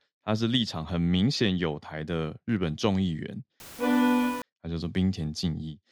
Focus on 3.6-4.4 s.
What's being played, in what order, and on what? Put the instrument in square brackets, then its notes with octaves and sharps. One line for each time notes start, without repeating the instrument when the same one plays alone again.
[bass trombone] B3 [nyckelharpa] D4 B4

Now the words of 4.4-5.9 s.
他叫做滨田敬一。